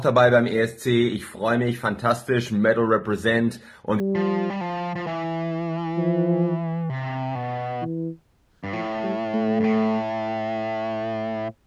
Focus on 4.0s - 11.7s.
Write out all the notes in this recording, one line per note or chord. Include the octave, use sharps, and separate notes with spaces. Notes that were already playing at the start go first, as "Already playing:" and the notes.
Already playing: G3
F3
G3
F3
F3
E3
F3
C3
B2
E3
G2
A2 F3
G3
A3
G2
A2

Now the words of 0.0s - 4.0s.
dabei beim ESC. Ich freue mich, fantastisch, Metal Represent und